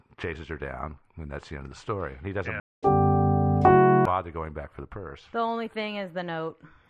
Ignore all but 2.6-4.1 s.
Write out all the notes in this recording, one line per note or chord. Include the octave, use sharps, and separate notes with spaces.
F#2 D3 G3 B3 G4
C#3 F#3 A3 E4 F#4